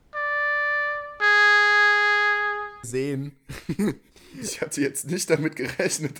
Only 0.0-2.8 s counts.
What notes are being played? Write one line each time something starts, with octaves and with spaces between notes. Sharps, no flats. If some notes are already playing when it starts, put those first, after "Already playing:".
D5
G#4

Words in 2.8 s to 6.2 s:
sehen. ich hatte jetzt nicht damit gerechnet,